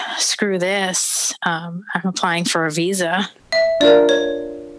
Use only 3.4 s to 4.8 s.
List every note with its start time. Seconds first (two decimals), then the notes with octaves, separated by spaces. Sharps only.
3.52 E5
3.80 D4 F4 A#4 D5
4.09 C#5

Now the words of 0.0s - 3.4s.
screw this, um, I'm applying for a visa.